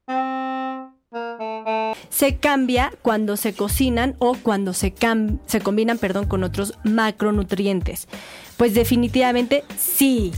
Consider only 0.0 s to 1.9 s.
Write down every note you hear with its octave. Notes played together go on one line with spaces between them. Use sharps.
C4
A#3
A3
A3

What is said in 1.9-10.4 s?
se cambia cuando se cocinan o cuando se, cam- se combinan perdón, con otros macronutrientes. Pues definitivamente sí.